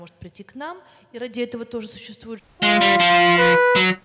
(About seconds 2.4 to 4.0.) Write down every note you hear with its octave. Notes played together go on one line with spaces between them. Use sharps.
G#3 F4
G3
F3
B4
F#3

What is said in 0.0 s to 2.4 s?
может прийти к нам, и ради этого тоже существуют